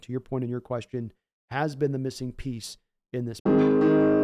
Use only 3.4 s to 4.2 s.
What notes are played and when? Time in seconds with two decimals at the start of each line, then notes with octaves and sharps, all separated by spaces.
3.45 D#3 G#3 C4
3.81 D#3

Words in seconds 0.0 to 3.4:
to your point in your question, has been the missing piece in this